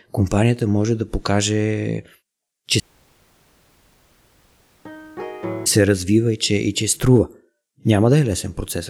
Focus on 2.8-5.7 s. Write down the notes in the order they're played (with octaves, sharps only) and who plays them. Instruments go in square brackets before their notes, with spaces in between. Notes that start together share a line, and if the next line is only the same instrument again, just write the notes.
[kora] D#4
F#4 G#4 A#4 D#5
A2 E3 F#3 B4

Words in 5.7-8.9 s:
се развива и че, и че струва. Няма да е лесен процес,